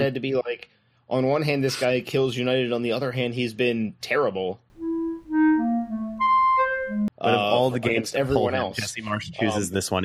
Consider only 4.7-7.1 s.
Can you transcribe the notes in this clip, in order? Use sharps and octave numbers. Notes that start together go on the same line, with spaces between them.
E4
D#4
A#3
A3
C6
C5
G#3